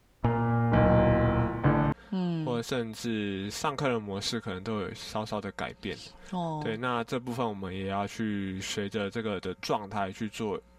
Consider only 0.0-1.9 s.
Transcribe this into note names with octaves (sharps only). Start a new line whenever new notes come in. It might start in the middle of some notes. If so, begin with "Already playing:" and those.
A#2
D1 B1
A1 D3